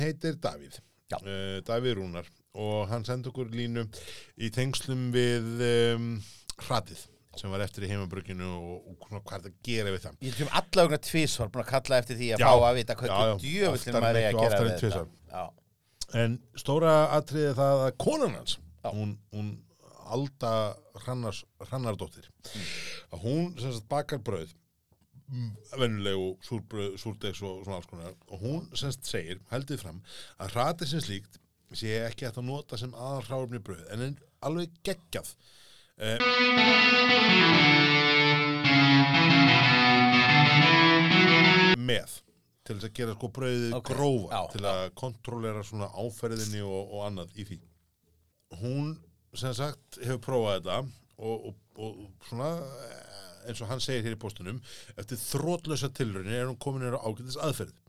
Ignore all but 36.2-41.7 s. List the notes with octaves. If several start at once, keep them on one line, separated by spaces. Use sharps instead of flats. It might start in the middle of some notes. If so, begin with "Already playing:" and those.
Already playing: B3
A3
B3
B3
A3
F#3
E3
D3
C#3
E3
C#3
B2
B2
B2
D3
D3
E3
F#3
E3
F#3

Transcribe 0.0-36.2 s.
heitir Davíð. Já. uh, Davíð Rúnar og hann sendi okkur línu í tengslum við um, hratið sem var eftir í heimabrugginu og, og hvað er það að gera við það? Ég hef alla okkur tvísvar búin að kalla eftir því að Já. fá að vita hvað djöfullin maður er að gera við Já, En stóra atriði það að konan hans, hún, hún Alda Hrannars, Hrannardóttir, að hún sem sagt bakar brauð, mm, súrbrauð, súrdegs og svona alls konar, og hún sem sagt segir, heldið fram, að hratið sem slíkt sé ekki hægt að nota sem aðal hráfni brauð, en er alveg geggjað eh,